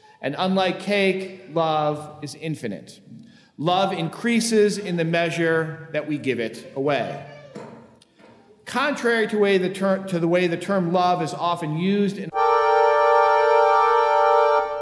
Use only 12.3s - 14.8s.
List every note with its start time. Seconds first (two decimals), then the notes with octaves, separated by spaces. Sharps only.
12.34 A4 A#4 D5 G5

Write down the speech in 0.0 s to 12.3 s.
And unlike cake, love is infinite. Love increases in the measure that we give it away. Contrary to, way the ter- to the way the term love is often used in